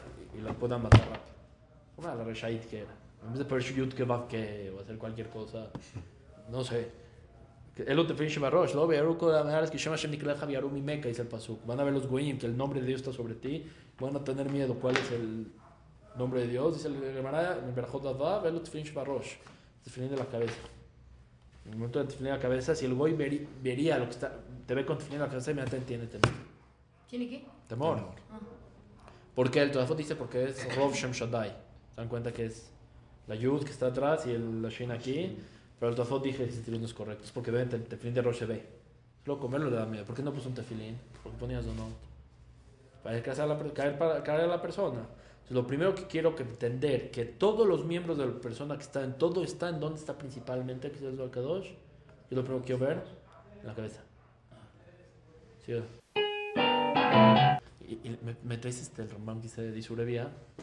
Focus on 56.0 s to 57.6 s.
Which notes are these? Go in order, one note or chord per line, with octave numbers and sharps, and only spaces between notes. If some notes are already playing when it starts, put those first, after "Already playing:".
G#4
B3 D4 G4 A#4
B3 C4 D#4 G4 G#5
B2 A3 E4 F4 A#4 C5
C#2 C3 G4 F#5 G#5